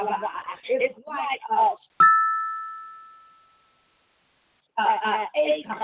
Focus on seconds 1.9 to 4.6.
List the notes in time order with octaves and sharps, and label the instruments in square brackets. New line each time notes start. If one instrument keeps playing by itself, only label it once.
[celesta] E6 A6